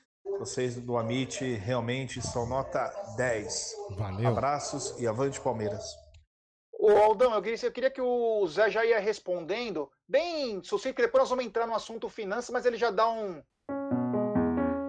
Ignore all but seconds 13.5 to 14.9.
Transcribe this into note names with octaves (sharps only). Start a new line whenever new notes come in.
C#4
B2
G#3
E2
C#4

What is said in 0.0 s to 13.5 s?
Vocês do Amit realmente são nota 10. Valeu. Abraços e avante Palmeiras. Ô Aldão, eu queria, eu queria que o Zé já ia respondendo, bem sucinto, que depois nós vamos entrar no assunto finanças, mas ele já dá um.